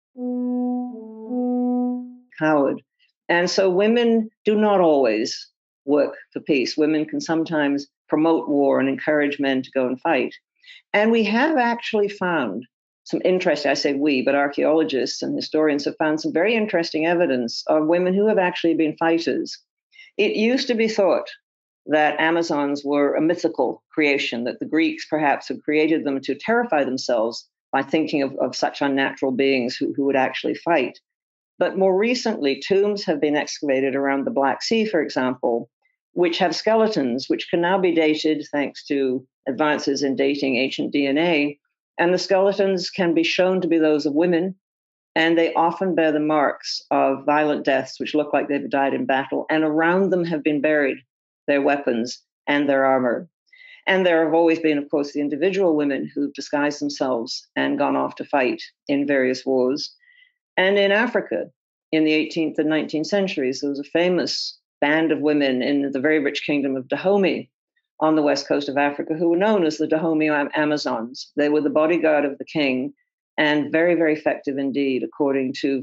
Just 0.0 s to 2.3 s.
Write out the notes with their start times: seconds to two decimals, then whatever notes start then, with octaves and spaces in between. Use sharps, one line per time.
0.17 B3
0.91 A3
1.27 B3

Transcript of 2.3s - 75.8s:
coward. And so women do not always work for peace. Women can sometimes promote war and encourage men to go and fight. And we have actually found some interesting, I say we, but archaeologists and historians have found some very interesting evidence of women who have actually been fighters. It used to be thought that Amazons were a mythical creation, that the Greeks perhaps had created them to terrify themselves by thinking of, of such unnatural beings who, who would actually fight. But more recently, tombs have been excavated around the Black Sea, for example, which have skeletons which can now be dated thanks to advances in dating ancient DNA. And the skeletons can be shown to be those of women, and they often bear the marks of violent deaths, which look like they've died in battle. And around them have been buried their weapons and their armor. And there have always been, of course, the individual women who've disguised themselves and gone off to fight in various wars. And in Africa, in the 18th and 19th centuries, there was a famous band of women in the very rich kingdom of Dahomey on the west coast of Africa who were known as the Dahomey Amazons. They were the bodyguard of the king and very, very effective indeed, according to